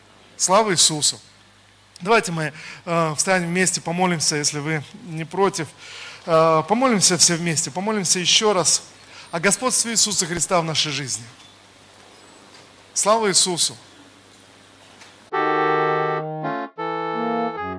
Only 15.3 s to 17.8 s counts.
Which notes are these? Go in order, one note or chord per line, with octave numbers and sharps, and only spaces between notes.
D#3 F#4 G4 A4
A3 C#4 F4
E3 A4
A#3
F#2 G#4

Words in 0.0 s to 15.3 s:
Слава Иисусу. Давайте мы э, встанем вместе, помолимся, если вы не против. Э, помолимся все вместе, помолимся еще раз о господстве Иисуса Христа в нашей жизни. Слава Иисусу.